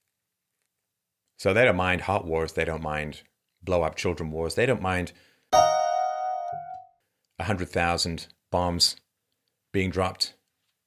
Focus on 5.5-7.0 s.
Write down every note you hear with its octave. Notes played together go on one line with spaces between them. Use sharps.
D#5 F5 F#5 A#5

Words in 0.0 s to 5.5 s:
So they don't mind hot wars. They don't mind blow up children wars. They don't mind